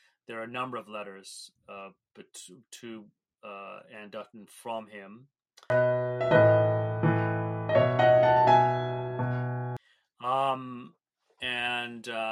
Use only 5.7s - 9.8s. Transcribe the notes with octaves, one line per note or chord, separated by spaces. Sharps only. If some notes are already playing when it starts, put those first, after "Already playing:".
Already playing: B2 B4 D#5
E5
A2 E3 B4 D#5
A2 E3
D#5
B2 C#5 E5
D#5 F#5
F#5 A5
A5
B2 E5 G#5
B2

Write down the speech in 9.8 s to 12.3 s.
um, and